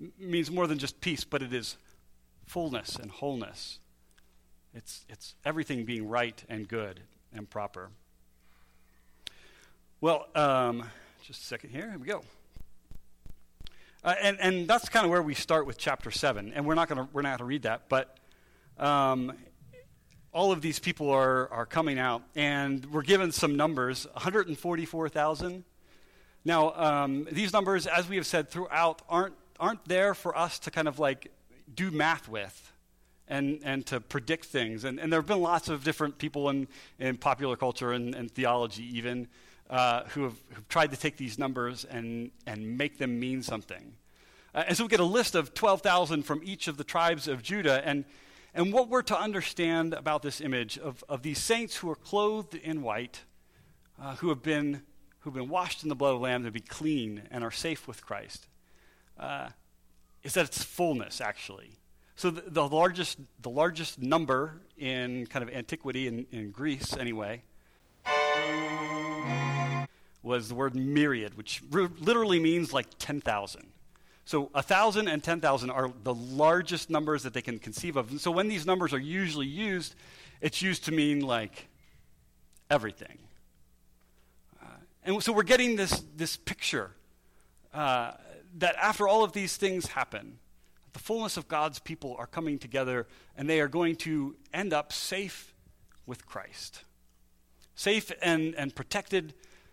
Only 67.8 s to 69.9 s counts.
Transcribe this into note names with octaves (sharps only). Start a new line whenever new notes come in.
A4 C5 D5 F#5 A5 B5
D#3 D#4 C6
C#3 B3 F4